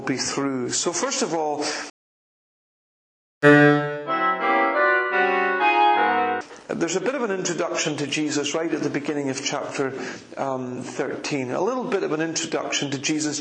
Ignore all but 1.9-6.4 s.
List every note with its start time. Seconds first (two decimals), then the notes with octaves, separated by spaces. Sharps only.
3.43 D3
4.06 F#3 C4 E4
4.40 A#3 B3 C#4 E4 G4
4.74 F4 F#4 B4 D5
5.12 G3 C4 C#4 F#4
5.60 D#4 F4 G#4 G#5
5.96 G#2 B3 C4 F#4 A#4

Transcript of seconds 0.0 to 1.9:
be through. So first of all,